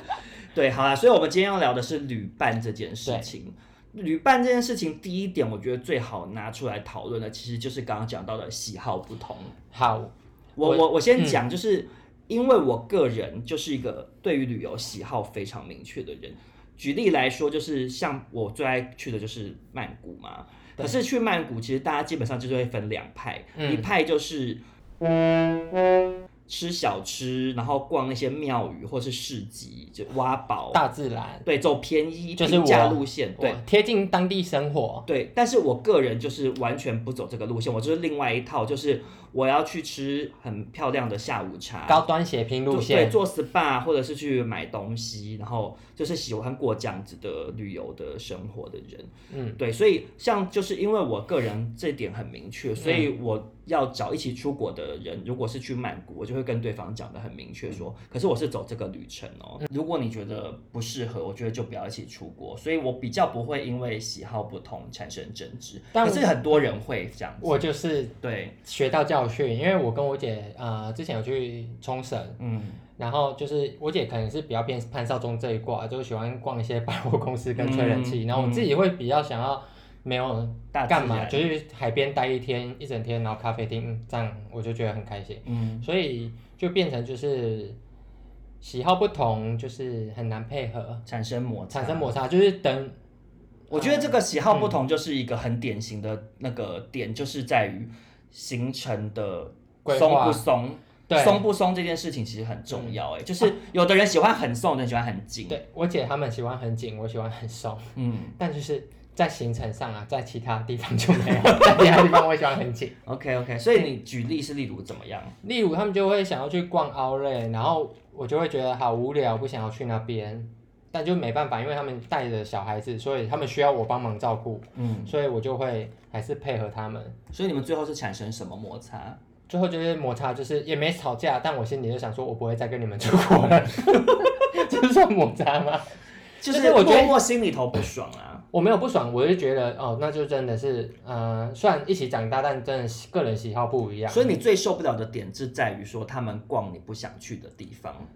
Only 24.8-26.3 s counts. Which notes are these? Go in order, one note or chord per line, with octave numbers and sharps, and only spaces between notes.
E3
F#3